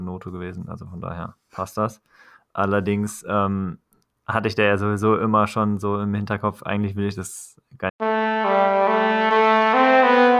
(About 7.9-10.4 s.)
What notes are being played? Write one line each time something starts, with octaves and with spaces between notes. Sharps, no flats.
A3
G3
A3
A3
C4
B3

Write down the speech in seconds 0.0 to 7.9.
Note gewesen. Also von daher passt das. Allerdings ähm, hatte ich da ja sowieso immer schon so im Hinterkopf, eigentlich will ich das gar